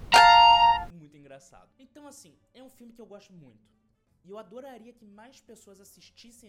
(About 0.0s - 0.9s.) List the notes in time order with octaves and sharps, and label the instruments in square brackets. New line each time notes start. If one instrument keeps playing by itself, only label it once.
[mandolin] F5 G5 A5 [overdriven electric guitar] A#5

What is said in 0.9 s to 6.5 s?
muito engraçado. Então, assim, é um filme que eu gosto muito. E eu adoraria que mais pessoas assistissem